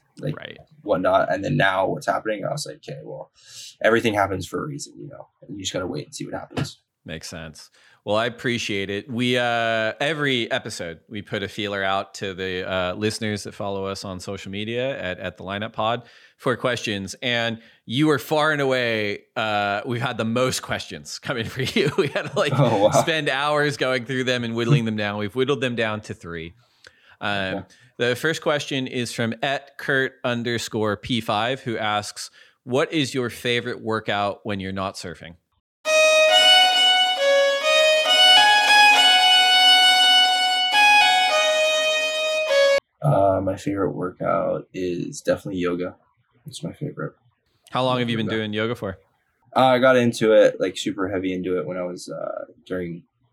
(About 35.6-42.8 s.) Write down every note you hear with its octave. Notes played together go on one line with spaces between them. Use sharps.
D#5
F#5
F#5
C#5
D#5
F#5
G#5
G#5
F#5
G#5
F#5
D#5
C#5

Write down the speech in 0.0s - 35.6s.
like right. whatnot. And then now what's happening? I was like, okay, well, everything happens for a reason, you know, and you just got to wait and see what happens. Makes sense. Well, I appreciate it. We uh, every episode we put a feeler out to the uh, listeners that follow us on social media at at the lineup pod for questions, and you were far and away. Uh, we've had the most questions coming for you. We had to like oh, wow. spend hours going through them and whittling them down. We've whittled them down to three. Um, yeah. The first question is from at Kurt underscore P five, who asks, "What is your favorite workout when you're not surfing?"